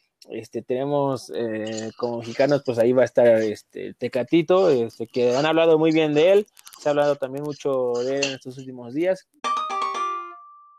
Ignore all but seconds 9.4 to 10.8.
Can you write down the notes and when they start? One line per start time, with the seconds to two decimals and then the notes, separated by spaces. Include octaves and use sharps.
9.44 D#5 D6
9.57 D#6
9.70 G4 D6
9.82 C#6
9.94 F4 D6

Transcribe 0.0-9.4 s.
este, tenemos eh, como mexicanos, pues ahí va a estar este, Tecatito, este, que han hablado muy bien de él. Se ha hablado también mucho de él en estos últimos días.